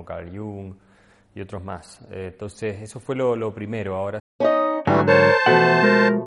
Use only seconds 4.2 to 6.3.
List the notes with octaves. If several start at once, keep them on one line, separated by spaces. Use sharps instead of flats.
C#4 D#4 D#5
G#2 D3 E3 F#3 G3 A3 G#5
A#4 C5 C#5 A5
B2 E3 F3 A3 E5 F#5
G#3 A#4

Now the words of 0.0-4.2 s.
Carl Jung, y otros más. Eh, entonces, eso fue lo, lo, primero. Ahora